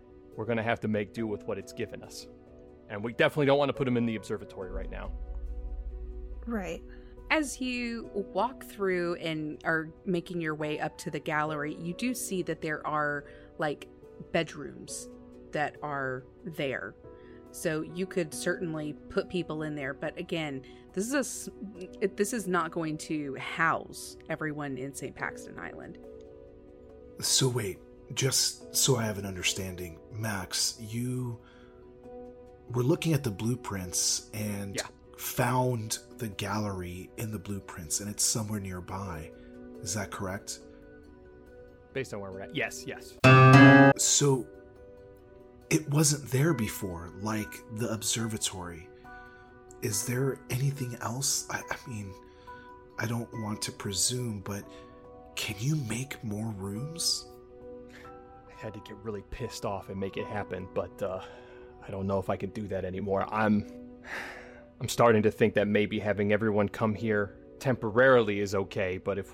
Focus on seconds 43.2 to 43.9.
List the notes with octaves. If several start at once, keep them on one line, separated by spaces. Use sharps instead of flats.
C3
C#3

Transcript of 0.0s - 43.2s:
we're gonna have to make do with what it's given us, and we definitely don't want to put him in the observatory right now. Right. As you walk through and are making your way up to the gallery, you do see that there are like bedrooms that are there. So you could certainly put people in there, but again, this is a s- it- this is not going to house everyone in St. Paxton Island. So wait, just so I have an understanding, Max, you were looking at the blueprints and Yeah. found the gallery in the blueprints, and it's somewhere nearby. Is that correct? Based on where we're at, yes, yes.